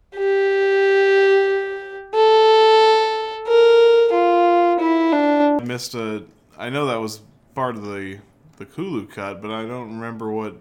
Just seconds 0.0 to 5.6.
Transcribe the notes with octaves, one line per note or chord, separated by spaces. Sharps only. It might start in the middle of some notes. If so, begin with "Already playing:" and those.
G4
A4
A#4
F4
E4
D4